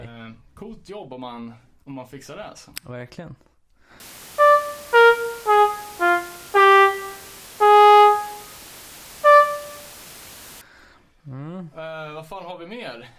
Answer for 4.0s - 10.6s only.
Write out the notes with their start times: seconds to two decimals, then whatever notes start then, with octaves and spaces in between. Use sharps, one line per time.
4.39 D5
4.93 A#4
5.47 G#4
6.00 F4
6.55 G4
7.62 G#4
9.24 D5